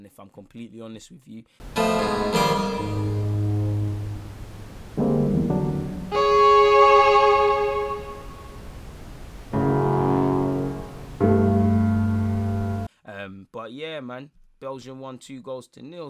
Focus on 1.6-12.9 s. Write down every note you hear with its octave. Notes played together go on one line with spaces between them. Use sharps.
B2 F3 A3
G#2 B2
F2 D#3 G3 C6 D6
G#2
D3 G3 G#3 A#3 C4
E2
D3 F#3 D4
G#4 C#5
A1 F#2 C#3
G2 A3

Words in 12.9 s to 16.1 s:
um, but yeah, man, Belgium won two goals to nil.